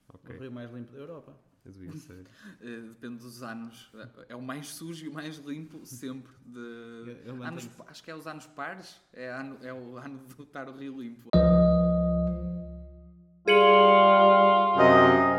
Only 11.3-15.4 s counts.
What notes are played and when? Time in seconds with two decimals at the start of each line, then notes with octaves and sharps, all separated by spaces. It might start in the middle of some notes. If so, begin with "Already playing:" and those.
11.33 C#2 F3 D#5
13.48 G3 F4 G#4 C#7 F#7
14.78 F#2 C3 D#5